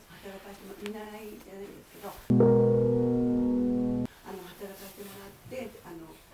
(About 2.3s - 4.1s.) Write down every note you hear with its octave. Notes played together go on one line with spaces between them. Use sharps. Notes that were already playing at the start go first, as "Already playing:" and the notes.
Already playing: B2 G#3
A#4